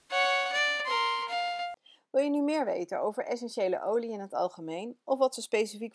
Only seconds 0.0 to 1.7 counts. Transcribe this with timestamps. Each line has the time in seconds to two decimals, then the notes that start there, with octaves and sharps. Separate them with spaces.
0.11 C#5 F#5
0.52 D5
0.86 A#4 C6
1.29 F5